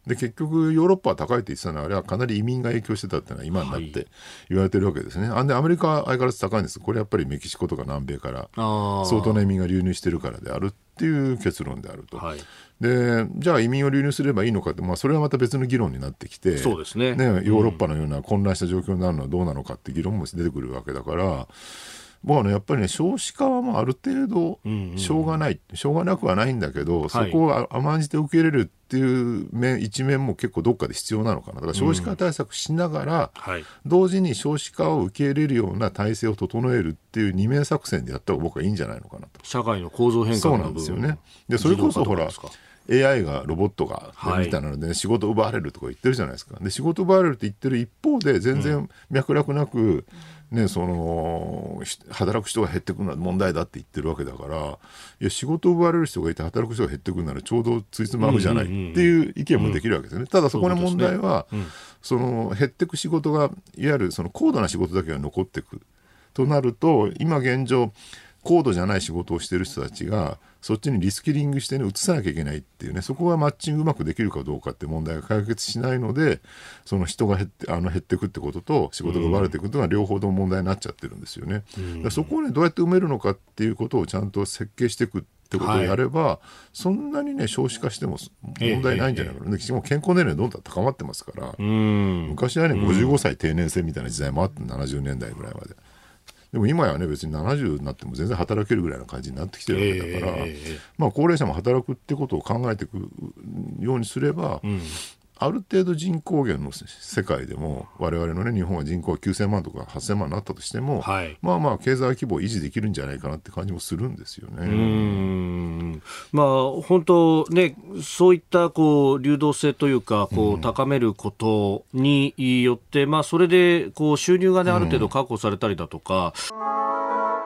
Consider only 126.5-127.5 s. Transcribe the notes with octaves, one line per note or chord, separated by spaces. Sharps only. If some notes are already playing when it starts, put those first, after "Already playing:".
Already playing: A3
G#4
C#4
A4
E4
A#4
A3 B4
A#4
A4